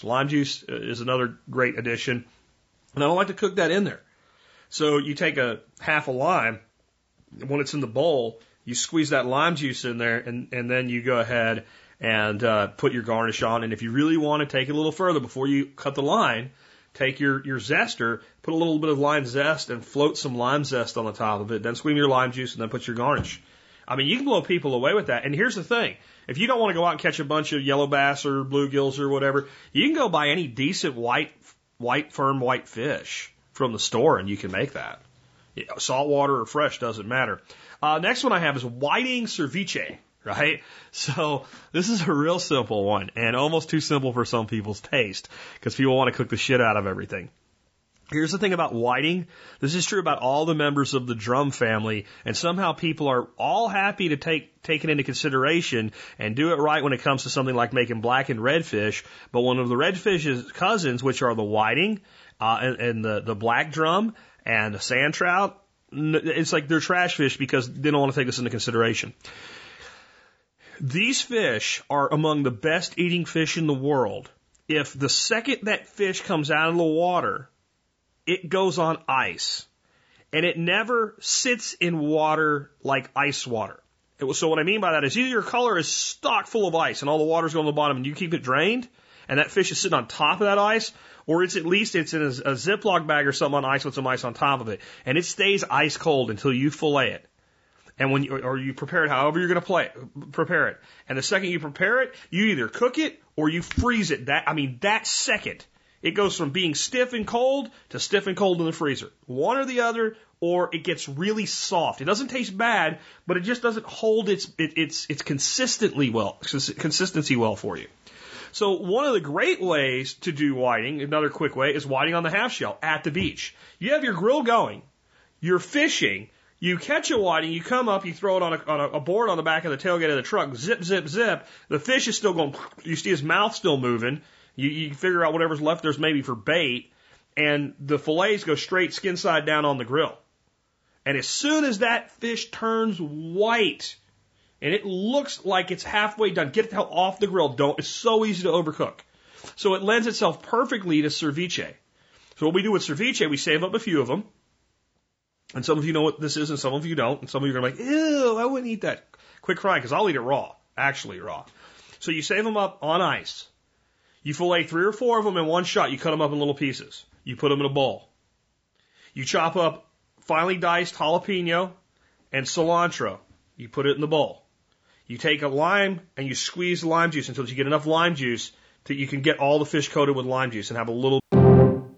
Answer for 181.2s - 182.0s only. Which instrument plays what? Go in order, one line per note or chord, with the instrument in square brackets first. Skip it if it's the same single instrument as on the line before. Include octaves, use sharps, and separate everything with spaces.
[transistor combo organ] F2 C3 G3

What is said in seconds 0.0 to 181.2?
Lime juice uh, is another great addition. And I don't like to cook that in there. So you take a half a lime, when it's in the bowl, you squeeze that lime juice in there, and, and then you go ahead and uh, put your garnish on. And if you really want to take it a little further before you cut the line, take your, your zester, put a little bit of lime zest, and float some lime zest on the top of it. Then squeeze your lime juice, and then put your garnish. I mean, you can blow people away with that. And here's the thing. If you don't want to go out and catch a bunch of yellow bass or bluegills or whatever, you can go buy any decent white, white, firm white fish from the store and you can make that. Saltwater or fresh doesn't matter. Uh, next one I have is whiting ceviche, right? So this is a real simple one and almost too simple for some people's taste because people want to cook the shit out of everything. Here's the thing about whiting. This is true about all the members of the drum family, and somehow people are all happy to take take it into consideration and do it right when it comes to something like making blackened redfish. But one of the redfish's cousins, which are the whiting uh, and, and the the black drum and the sand trout, it's like they're trash fish because they don't want to take this into consideration. These fish are among the best eating fish in the world. If the second that fish comes out of the water, it goes on ice. And it never sits in water like ice water. Was, so what I mean by that is either your color is stock full of ice and all the water's going to the bottom and you keep it drained and that fish is sitting on top of that ice, or it's at least it's in a, a Ziploc bag or something on ice with some ice on top of it. And it stays ice cold until you fillet it. And when you, or you prepare it however you're going to play, prepare it. And the second you prepare it, you either cook it or you freeze it. That, I mean, that second it goes from being stiff and cold to stiff and cold in the freezer. One or the other, or it gets really soft. It doesn't taste bad, but it just doesn't hold its it, its its consistently well consistency well for you. So one of the great ways to do whiting, another quick way, is whiting on the half shell at the beach. You have your grill going, you're fishing, you catch a whiting, you come up, you throw it on a, on a board on the back of the tailgate of the truck, zip, zip, zip. The fish is still going, you see his mouth still moving. You, you figure out whatever's left there's maybe for bait, and the fillets go straight skin side down on the grill. And as soon as that fish turns white, and it looks like it's halfway done, get the hell off the grill. Don't. It's so easy to overcook. So it lends itself perfectly to ceviche. So what we do with ceviche, we save up a few of them. And some of you know what this is, and some of you don't. And some of you are like, ew, I wouldn't eat that. Quick cry, because I'll eat it raw, actually raw. So you save them up on ice. You fillet three or four of them in one shot. You cut them up in little pieces. You put them in a bowl. You chop up finely diced jalapeno and cilantro. You put it in the bowl. You take a lime and you squeeze the lime juice until you get enough lime juice that you can get all the fish coated with lime juice and have a little